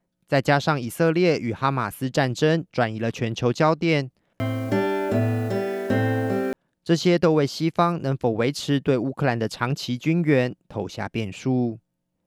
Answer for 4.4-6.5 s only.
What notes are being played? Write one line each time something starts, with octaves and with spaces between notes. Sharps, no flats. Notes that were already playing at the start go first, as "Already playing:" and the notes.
Already playing: A2 C4
G3 D4
A2 B3
G3 B3
A2 C4
G3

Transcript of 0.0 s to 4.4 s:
再加上以色列与哈马斯战争转移了全球焦点，